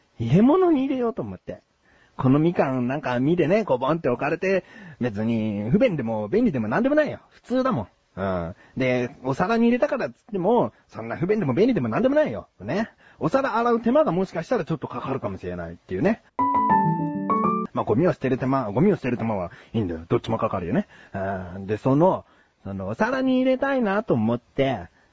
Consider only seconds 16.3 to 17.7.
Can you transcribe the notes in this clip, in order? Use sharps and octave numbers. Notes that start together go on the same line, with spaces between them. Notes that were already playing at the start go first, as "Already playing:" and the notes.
C#4 B5
A3 B5
G3 A5
E3
D4
G3
A3 C#6
F#3 D6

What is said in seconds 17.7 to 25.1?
まあ、ゴミを捨てる手間、ゴミを捨てる手間はいいんだよ。どっちもかかるよね。で、その、その、お皿に入れたいなと思って、